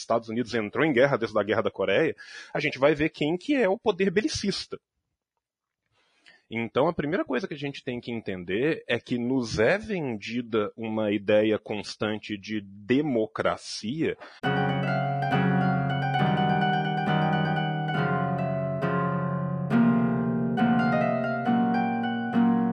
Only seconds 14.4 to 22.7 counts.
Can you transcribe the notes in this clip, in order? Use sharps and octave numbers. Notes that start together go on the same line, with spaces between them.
F2 C#3 F#3 F#5
G5
F#5
E5 F5
G5
F2 C#3 F#3 F#5
F5
F#5
G5
F#5
F#2 D#3 G3
G5
F#5
G5
F#5
G5
F#5
G5
F#2 D#3 G3 F#5
G5
F#5
G5
F#5
F#5
F#2 C#3 F3 F5
E5
F#2 C#3 F3
D2 C3 F3 A#3
D2 C3 F3 A#3 F#5
F5
D#5
E5
F5
A#2 F#3 A#3 C#4 F#5
G5
F#5
A#2 F#3 A#3 C#4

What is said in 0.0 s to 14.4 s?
Estados Unidos entrou em guerra desde a Guerra da Coreia, a gente vai ver quem que é o poder belicista. Então a primeira coisa que a gente tem que entender é que nos é vendida uma ideia constante de democracia,